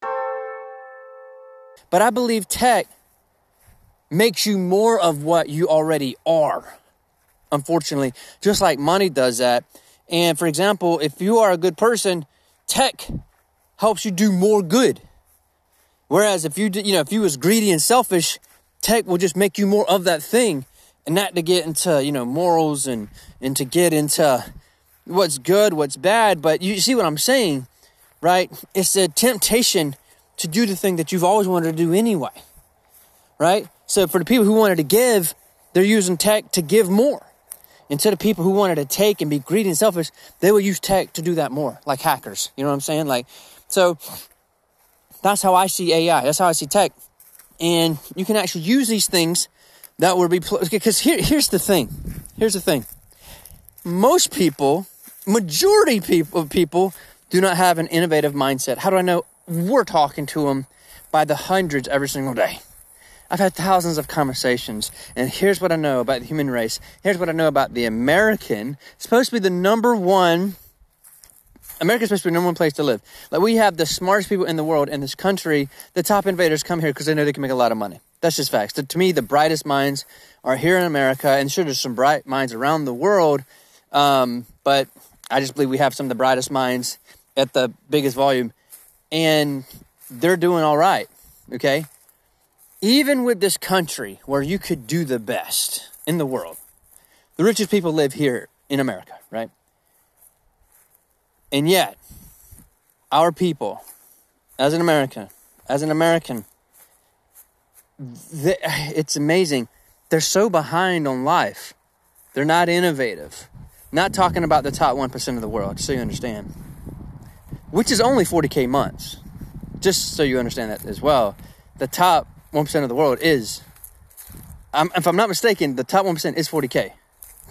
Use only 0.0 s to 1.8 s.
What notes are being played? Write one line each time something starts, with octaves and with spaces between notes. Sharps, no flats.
A4 C5 G5 C#6